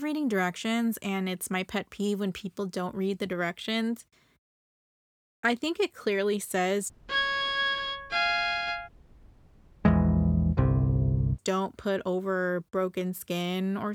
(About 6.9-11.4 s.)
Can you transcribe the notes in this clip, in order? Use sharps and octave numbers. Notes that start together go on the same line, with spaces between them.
C#5 G#6
F5 G#5
A#1 E2 E3 G#3
G1 C2 C3